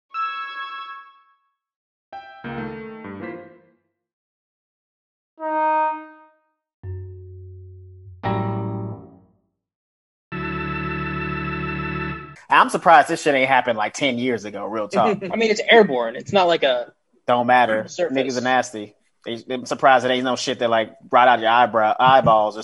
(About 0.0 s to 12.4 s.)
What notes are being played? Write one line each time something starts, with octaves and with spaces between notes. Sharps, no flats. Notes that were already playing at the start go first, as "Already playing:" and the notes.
C#6 E6 G#6
E5 G5
C#2 A#3 G6
D#3 A3
G2
E3 A#3 F4 C5 B6
D#4
F#2
A1 F#2 G3 E4 A#5
D2 F#3 E4 A5 E6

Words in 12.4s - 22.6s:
I'm surprised this shit ain't happened like ten years ago. Real talk. I mean, it's airborne. It's not like a Don't matter. Niggas are nasty. They, I'm surprised it ain't no shit that like right out your eyebrow eyeballs or